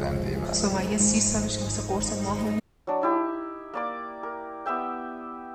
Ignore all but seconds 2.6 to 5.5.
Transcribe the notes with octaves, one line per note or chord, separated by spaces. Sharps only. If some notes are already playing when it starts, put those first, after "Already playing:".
F#3 D4
D#4 E4 G4
A#3 D5 D6
A#4
B3 G4 E5 G5